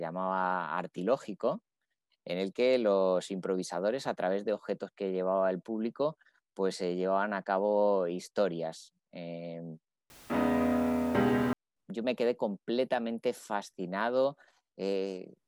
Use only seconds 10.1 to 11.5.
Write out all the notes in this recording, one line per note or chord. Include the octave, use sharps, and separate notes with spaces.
E2 C#3 G#3 B3 D#4
C#2 B2 G#3 D#4 G4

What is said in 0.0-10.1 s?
llamaba Artilógico, en el que los improvisadores a través de objetos que llevaba el público pues se llevaban a cabo historias. Em,